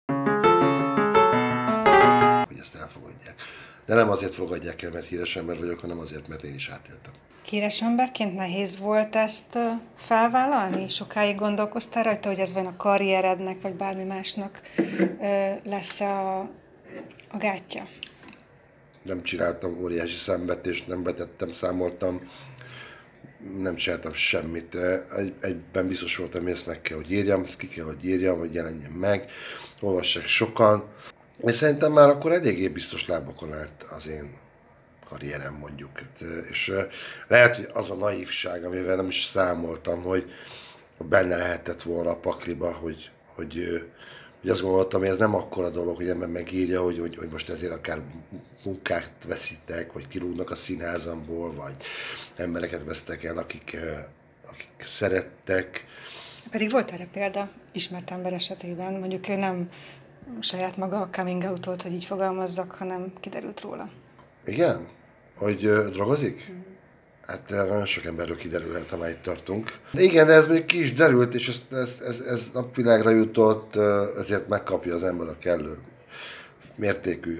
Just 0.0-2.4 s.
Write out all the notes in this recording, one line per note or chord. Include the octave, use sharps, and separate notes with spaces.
C#3
G#3
F3 A4
C#3
C#3
G#3
F#3 A4
B2
B2
A3
F#3 G#4
G4
B2 G#4
B2 G#4